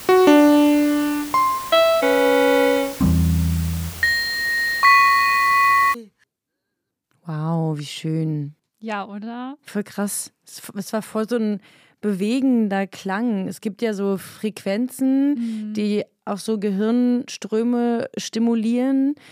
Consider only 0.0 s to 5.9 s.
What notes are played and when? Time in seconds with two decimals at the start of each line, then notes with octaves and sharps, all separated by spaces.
0.09 F#4
0.27 D4
1.34 C6
1.72 E5
2.02 C#4 B4
3.01 E2 E3 G3 C4
4.03 A#6
4.83 C#6 B6